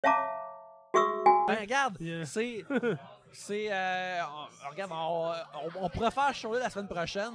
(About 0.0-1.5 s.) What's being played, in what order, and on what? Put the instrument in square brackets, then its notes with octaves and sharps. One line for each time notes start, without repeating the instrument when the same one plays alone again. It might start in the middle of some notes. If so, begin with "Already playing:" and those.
[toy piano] C#5 E5 F5 A5 A#5 D6
F#4 G#4 E5 C#6 D#6 E6
F#4 G#5